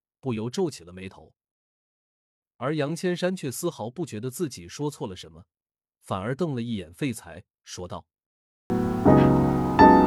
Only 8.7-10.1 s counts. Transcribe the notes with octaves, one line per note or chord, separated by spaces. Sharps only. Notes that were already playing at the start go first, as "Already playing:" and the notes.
Already playing: A2 F#3 B3
C#2 C#3 F#3 B3 D#4
C#2 C#3 F#3 B3 D#4 A5